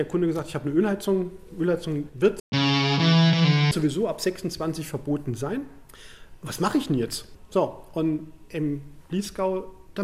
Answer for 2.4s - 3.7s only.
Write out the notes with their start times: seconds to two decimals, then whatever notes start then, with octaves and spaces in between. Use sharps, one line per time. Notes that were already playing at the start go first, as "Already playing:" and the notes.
2.53 C#3
2.99 E3
3.33 E3
3.44 D3